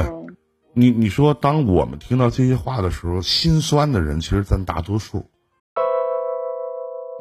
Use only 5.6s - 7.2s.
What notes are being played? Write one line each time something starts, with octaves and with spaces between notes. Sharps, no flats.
B4 C5 E5 B5 C#6 E6